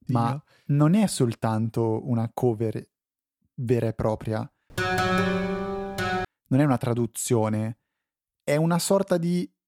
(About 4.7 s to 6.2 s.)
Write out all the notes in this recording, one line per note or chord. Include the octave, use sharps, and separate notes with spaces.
F#3
F#3
G3
F#3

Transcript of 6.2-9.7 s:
non è una traduzione, è una sorta di